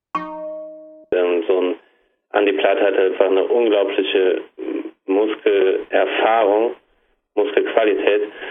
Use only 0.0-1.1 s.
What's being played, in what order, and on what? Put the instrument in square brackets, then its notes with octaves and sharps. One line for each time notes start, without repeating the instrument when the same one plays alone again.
[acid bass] D#4 [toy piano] C#6